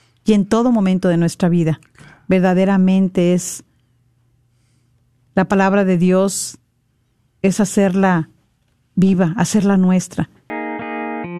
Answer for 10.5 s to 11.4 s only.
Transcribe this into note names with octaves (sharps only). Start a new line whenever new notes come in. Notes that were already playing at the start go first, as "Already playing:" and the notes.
Already playing: A#3 D#4 G#4
A#3 D#4 G#4
F3